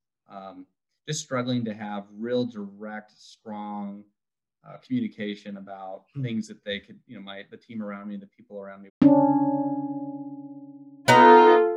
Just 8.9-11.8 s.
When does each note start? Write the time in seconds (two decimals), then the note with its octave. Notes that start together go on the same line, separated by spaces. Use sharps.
9.02 C#4 D4
11.08 B3 D#4 F4 A4 A#5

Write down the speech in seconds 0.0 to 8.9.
um, just struggling to have real direct strong uh, communication about mm-hmm. things that they could, you know, my the team around me, the people around me,